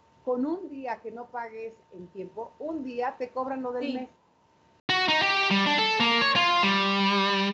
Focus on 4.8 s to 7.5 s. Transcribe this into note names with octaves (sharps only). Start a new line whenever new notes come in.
F#4
D#4
G4
G3
D4
A4
A#3
C#5
F4
G3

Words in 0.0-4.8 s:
con un día que no pagues en tiempo, un día te cobran lo del mes